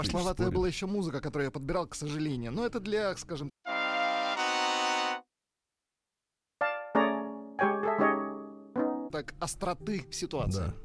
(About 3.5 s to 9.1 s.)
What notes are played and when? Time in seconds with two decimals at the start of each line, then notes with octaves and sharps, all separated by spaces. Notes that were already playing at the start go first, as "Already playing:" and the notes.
3.67 G3 C4 D#4 F5
4.36 B3 C4 D#4 F#4 F#5 A#5
6.61 D5 F5 A5
6.95 A3 C#4 G#4 C#5 D5 A#5
7.59 G#3 G4 C#5 G5 G#5
7.83 G#4 A4 E5
7.98 G#3 C#4 D#4 G4 C#5 D#5
8.76 B3 C#4 D#4